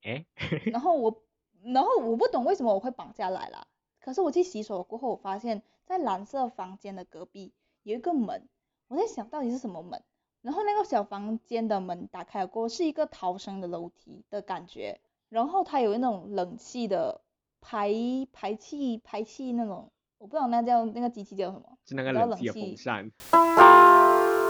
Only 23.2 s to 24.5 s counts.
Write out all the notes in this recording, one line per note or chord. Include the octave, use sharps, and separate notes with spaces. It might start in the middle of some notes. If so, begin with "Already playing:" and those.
E4
A3 F4 G4 A#5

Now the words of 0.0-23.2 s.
诶，然后我，然后我不懂为什么我会绑架来啦。可是我去洗手过后，我发现，在蓝色房间的隔壁有一个门，我在想到底是什么门。然后那个小房间的门打开了过后，是一个逃生的楼梯的感觉，然后它有那种冷气的排排气排气那种，我不知道那叫那个机器叫什么，是那个冷气的风扇。